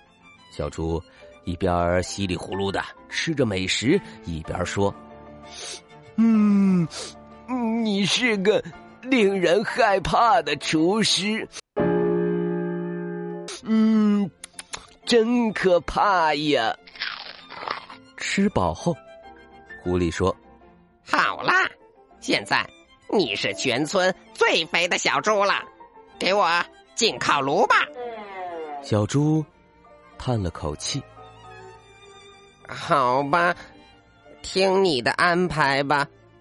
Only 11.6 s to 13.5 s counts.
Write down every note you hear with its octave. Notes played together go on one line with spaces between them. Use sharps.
F3 D4 G#4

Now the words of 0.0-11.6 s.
小猪一边稀里糊涂的吃着美食，一边说：“嗯，你是个令人害怕的厨师，